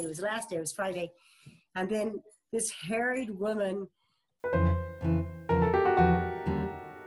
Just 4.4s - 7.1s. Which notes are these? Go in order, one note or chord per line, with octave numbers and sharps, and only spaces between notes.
B4
F2 C#3 E3 C5
F2 C#3 E3
E2 C#3 F3 A#4
A4
G4
F#4
E2 C#3 F3 F#4
D#2 D3 G3 A#3 C#4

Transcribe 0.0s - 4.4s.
It was last day. It was Friday, and then this harried woman